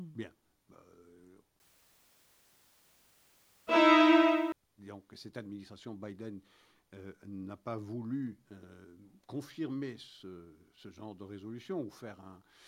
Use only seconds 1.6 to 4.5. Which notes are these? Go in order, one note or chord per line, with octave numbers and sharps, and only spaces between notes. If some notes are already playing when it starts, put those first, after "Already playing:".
D#4 E4 E5